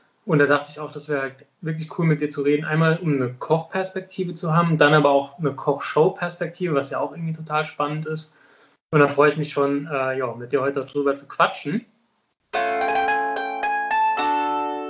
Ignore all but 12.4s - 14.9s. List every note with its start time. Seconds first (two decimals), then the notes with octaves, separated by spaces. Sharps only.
12.53 A3 C#4 F4 F#5
12.81 G5
12.88 G#5
12.95 G5
13.08 G#5
13.36 G5
13.63 G#5
13.91 A5
14.17 D4 F#4 A4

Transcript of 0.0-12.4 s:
Und da dachte ich auch, das wäre halt wirklich cool, mit dir zu reden. Einmal, um eine Kochperspektive zu haben, dann aber auch eine Kochshow-Perspektive, was ja auch irgendwie total spannend ist. Und da freue ich mich schon, äh, ja, mit dir heute darüber zu quatschen.